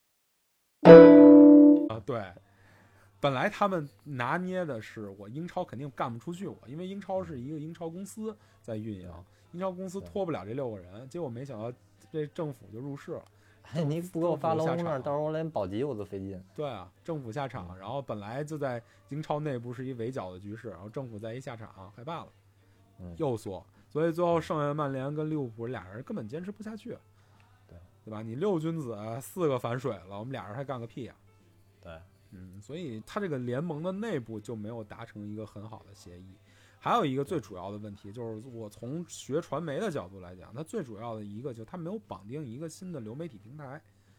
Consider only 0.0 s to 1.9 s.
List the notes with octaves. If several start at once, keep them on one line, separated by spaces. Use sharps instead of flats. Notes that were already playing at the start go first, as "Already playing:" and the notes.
F3 D4 E4 B4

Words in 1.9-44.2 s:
啊，对，本来他们拿捏的是我英超肯定干不出去我，因为英超是一个英超公司在运营，英超公司对拖不了这六个人，结果没想到这政府就入市了。哎， 你不给我发劳工证，政府下场到时候我连保级我都费劲。对啊，政府下场，然后本来就在英超内部是一围剿的局势，然后政府再一下场，害怕了，嗯又缩，所以最后剩下曼联跟利物浦俩人根本坚持不下去，对对吧？你六君子四个反水了，我们俩人还干个屁呀、对，嗯，所以他这个联盟的内部就没有达成一个很好的协议。还有一个最主要的问题就是，我从学传媒的角度来讲，它最主要的一个就是它没有绑定一个新的流媒体平台。